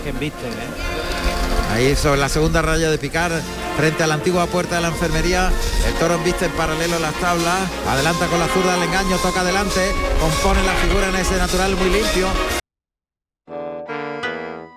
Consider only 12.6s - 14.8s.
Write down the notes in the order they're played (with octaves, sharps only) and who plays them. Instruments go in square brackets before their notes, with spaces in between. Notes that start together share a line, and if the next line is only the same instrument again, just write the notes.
[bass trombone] E2 [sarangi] D3
[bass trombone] D3 [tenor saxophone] A#3 [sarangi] B5
[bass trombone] E2 [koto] B3 B4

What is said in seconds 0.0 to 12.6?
que embiste. ¿eh? ahí sobre la segunda raya de picar, frente a la antigua puerta de la enfermería. El toro viste en paralelo las tablas, adelanta con la zurda el engaño, toca adelante, compone la figura en ese natural muy limpio.